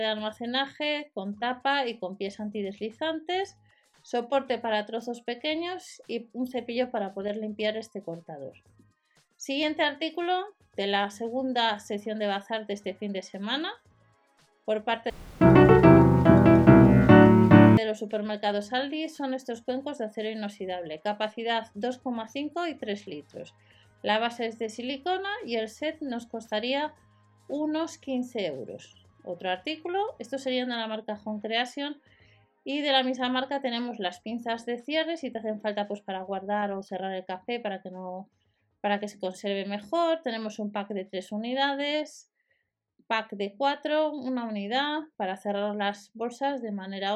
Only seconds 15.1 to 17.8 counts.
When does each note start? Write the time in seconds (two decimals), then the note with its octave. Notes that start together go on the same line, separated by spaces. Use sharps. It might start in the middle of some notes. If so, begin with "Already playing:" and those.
15.41 C2 C3 F#3 E4
15.55 D4 F#4
15.69 F#4 A4
15.83 E2 C3 F#3 E4 G4
16.25 E2 B2 G3 E4
16.46 E4
16.67 C2 B2 G3 E4
17.09 A2 F#3 D4 F#4
17.51 A2 F#3 D4 F#4